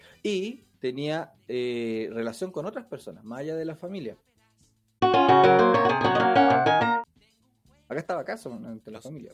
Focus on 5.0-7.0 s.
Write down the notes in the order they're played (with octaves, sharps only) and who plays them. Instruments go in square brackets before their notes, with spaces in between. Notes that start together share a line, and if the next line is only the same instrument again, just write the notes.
[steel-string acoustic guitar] F#4
C#4 F4
C#3 F#4
F#3 A#4
A#3 C5
C3 C#5
F#4
C3 G#4
G#4
F#3 F#4
D#5
A#3 F5
C#4 F#5
C3
D#3 G#5
A#3 A#5